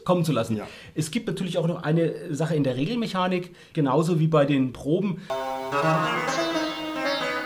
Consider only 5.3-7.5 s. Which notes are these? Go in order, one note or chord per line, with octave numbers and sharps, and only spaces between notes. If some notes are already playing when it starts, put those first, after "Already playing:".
Already playing: C3
C#3
D#3
F3
A#3
B3
C4
E4
D#4
C4
C#4
B3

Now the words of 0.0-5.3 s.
kommen zu lassen. Ja. Es gibt natürlich auch noch eine Sache in der Regelmechanik, genauso wie bei den Proben,